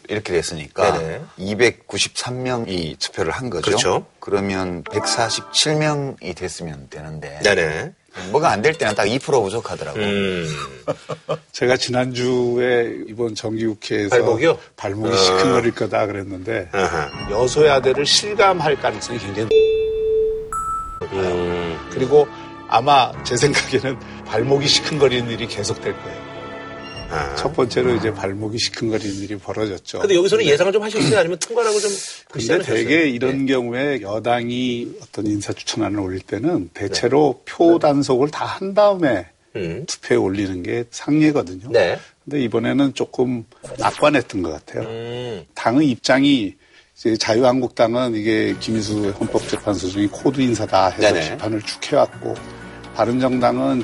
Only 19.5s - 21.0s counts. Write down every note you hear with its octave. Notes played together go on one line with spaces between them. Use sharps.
A4
E6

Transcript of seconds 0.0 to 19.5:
이렇게 됐으니까 네네. 293명이 투표를 한 거죠. 그렇죠. 그러면 147명이 됐으면 되는데 네네. 뭐가 안될 때는 딱2% 부족하더라고요. 음. 제가 지난주에 이번 정기국회에서 발목이요? 발목이 아. 시큰거릴 거다 그랬는데 아하. 여소야대를 실감할 가능성이 굉장히